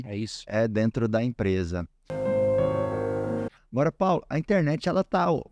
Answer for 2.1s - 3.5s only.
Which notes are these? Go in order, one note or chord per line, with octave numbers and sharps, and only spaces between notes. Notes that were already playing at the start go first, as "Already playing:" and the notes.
Already playing: G#1 C5
G#2 C5
G#1 C#5
D#3
A#3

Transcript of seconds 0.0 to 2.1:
É isso. É dentro da empresa.